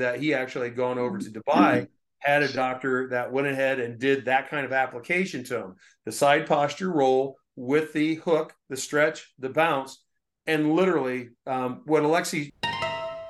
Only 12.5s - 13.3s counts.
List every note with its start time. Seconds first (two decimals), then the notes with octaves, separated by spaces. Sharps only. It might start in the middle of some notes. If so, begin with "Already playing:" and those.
12.63 A#5
12.73 C6
12.82 E5